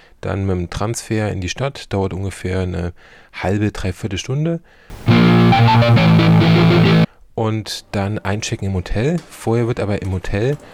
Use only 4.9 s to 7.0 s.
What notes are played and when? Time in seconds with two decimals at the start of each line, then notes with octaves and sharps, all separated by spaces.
5.08 A#2 F3 A#3
5.52 A#2 F3 A#3 G5
5.68 A5
5.82 D5
5.96 A2 E3 A3 C#5
6.19 E4
6.40 A2 E3 A3 E4
6.56 F4
6.70 F4
6.85 A2 E3 A3 G4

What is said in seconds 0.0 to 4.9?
Dann mit dem Transfer in die Stadt, dauert ungefähr eine halbe, dreiviertel Stunde.